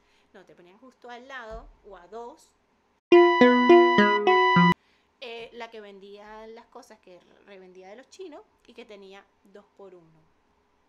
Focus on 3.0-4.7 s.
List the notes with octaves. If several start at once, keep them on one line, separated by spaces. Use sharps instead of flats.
F4 B5
B3
F4
G#3
F#4 B5
F3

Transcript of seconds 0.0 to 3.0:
no, te ponían justo al lado o a dos,